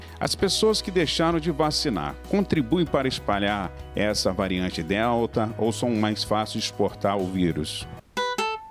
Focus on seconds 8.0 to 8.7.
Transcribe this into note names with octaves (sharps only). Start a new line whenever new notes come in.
B4
A4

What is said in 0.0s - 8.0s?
As pessoas que deixaram de vacinar contribuem para espalhar essa variante Delta ou são mais fáceis de exportar o vírus?